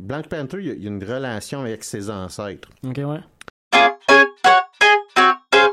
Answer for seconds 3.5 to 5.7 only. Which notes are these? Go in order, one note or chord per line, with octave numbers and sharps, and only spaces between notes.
A#3 C#4 F4 G#4
C#4 G#4 C#5 G#5
F#4 C#5 F#5
G#4 D#5 G#5
C4 F#4 C#5
C#4 G#4 C5 F5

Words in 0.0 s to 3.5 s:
Black Panther, il y, a, il y a une relation avec ses ancêtres. Ok, ouais.